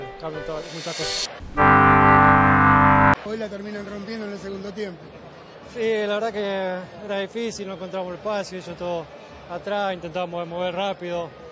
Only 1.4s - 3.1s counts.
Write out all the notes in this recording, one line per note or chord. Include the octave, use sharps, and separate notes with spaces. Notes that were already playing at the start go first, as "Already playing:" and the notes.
G2 D3 G3 C4 G4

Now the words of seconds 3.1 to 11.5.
Hoy la terminan rompiendo en el segundo tiempo. Sí, la verdad que era difícil, no encontramos el espacio, yo todo atrás, intentamos mover rápido.